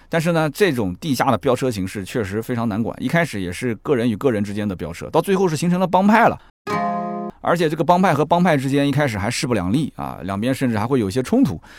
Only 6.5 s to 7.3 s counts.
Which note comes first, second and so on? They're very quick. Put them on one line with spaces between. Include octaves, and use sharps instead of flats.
G#4 G#3 F3